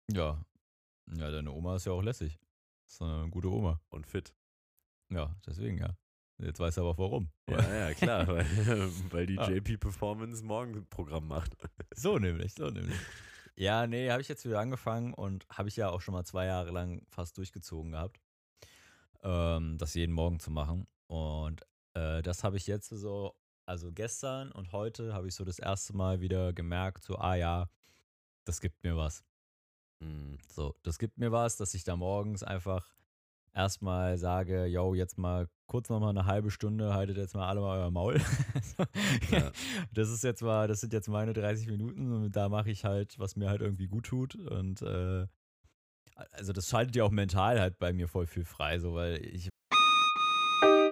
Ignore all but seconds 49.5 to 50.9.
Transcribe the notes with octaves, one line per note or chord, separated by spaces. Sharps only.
D#6
D#6
D#4 G4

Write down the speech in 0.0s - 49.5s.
ja. Ja, deine Oma ist ja auch lässig. Ist eine gute Oma. Und fit. Ja, deswegen ja. Jetzt weiß er aber auch warum. Ja, ja, klar, weil, weil die Ah. JP Performance Morgenprogramm macht. So nämlich, so nämlich. Ja, nee, habe ich jetzt wieder angefangen und habe ich ja auch schon mal zwei Jahre lang fast durchgezogen gehabt, ähm, das jeden Morgen zu machen. Und äh, das habe ich jetzt so, also gestern und heute habe ich so das erste Mal wieder gemerkt, so, ah ja, das gibt mir was. Mhm. So, das gibt mir was, dass ich da morgens einfach erstmal sage, yo, jetzt mal kurz nochmal eine halbe Stunde, haltet jetzt mal alle mal euer Maul. Ja. Das ist jetzt mal, das sind jetzt meine 30 Minuten und da mache ich halt, was mir halt irgendwie gut tut. Und äh, also das schaltet ja auch mental halt bei mir voll viel frei, so, weil ich